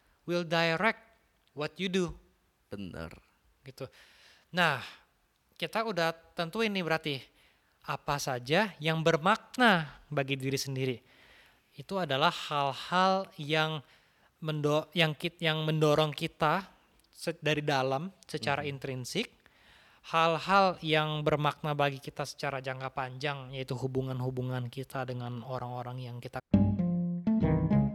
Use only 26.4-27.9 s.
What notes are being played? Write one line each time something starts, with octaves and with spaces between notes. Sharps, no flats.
B1 G2 G3 G#3
F3
A3
G1 C2 D#3 E3
C2 C#3 G#3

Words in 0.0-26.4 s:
will direct what you do, bener gitu. Nah, kita udah tentuin nih berarti apa saja yang bermakna bagi diri sendiri. Itu adalah hal-hal yang mendo yang kit yang mendorong kita dari dalam secara intrinsik hal-hal yang bermakna bagi kita secara jangka panjang yaitu hubungan-hubungan kita dengan orang-orang yang kita